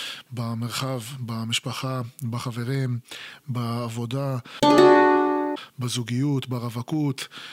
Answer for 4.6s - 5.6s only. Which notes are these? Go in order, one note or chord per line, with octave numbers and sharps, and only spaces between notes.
D4
G#4
F#4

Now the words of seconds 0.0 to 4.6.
במרחב, במשפחה, בחברים, בעבודה,